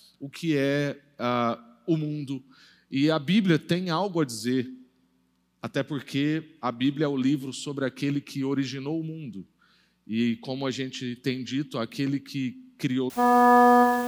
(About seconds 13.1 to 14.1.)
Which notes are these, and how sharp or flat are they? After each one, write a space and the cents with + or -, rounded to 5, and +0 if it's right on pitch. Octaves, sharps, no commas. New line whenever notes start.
B3 -20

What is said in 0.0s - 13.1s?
o que é uh, o mundo. E a Bíblia tem algo a dizer, até porque a Bíblia é o livro sobre aquele que originou o mundo. E como a gente tem dito, aquele que criou